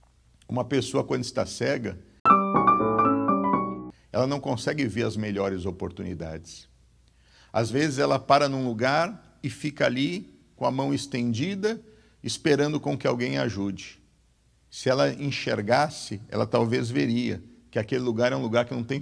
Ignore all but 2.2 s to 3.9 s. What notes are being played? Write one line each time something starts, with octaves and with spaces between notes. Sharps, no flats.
E6
G3 D6
B1 C#6
D6
A2
D6
C#4 E6
G3 D6
B5
B1 C#6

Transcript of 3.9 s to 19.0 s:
ela não consegue ver as melhores oportunidades. Às vezes ela para num lugar e fica ali com a mão estendida, esperando com que alguém ajude. Se ela enxergasse, ela talvez veria que aquele lugar é um lugar que não tem